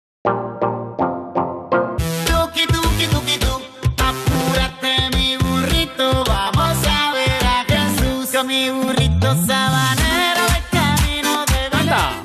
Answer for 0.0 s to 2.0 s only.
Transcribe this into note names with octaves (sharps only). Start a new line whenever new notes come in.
A#1 A#2 G3
A#1 A#2 G3
G1 F2 C3 F3
G1 F2 C3 F3
C2 A#2 F3 C5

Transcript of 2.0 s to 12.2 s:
Tuki, tuki, tuki, tuki. Apúrate, mi burrito. Vamos a ver a Jesús. Con mi burrito sabanero. Voy camino de Belén.